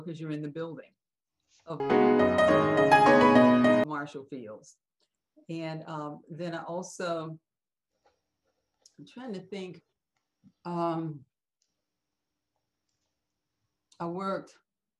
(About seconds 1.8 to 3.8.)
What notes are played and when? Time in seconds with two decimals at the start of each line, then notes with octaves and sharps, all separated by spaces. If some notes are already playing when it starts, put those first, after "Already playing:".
Already playing: C#3 G#4
1.90 G#3 B3 D#4 F#4 F#5
2.19 F#2 D#5
2.38 D#5
2.48 D#3 G#3 C#5
2.77 C#3 D#5
2.92 G#4 G#5
3.06 B3 D#4 C#5 C#6
3.21 B4 B5
3.35 B2 D#5
3.64 G#3 D#4 D#5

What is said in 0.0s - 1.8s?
because you're in the building of